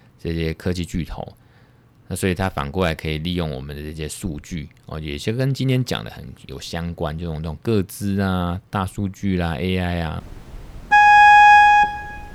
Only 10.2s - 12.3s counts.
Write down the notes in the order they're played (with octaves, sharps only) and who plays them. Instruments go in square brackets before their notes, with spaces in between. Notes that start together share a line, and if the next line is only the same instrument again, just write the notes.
[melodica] G#5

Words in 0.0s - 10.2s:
这些科技巨头，那所以他反过来可以利用我们的这些数据哦，也是跟今天讲的很有相关，这种那种个资啊、大数据啦、AI 啊。